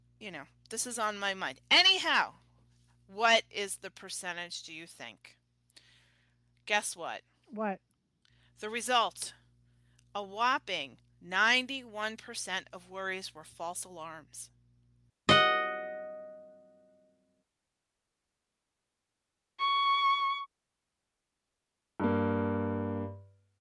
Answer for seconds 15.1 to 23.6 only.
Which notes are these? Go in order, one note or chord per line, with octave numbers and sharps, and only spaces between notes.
D#5 F#5
C#6
G2 A#3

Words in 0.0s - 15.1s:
you know, this is on my mind. Anyhow, what is the percentage do you think? Guess what? What? The result a whopping 91% of worries were false alarms.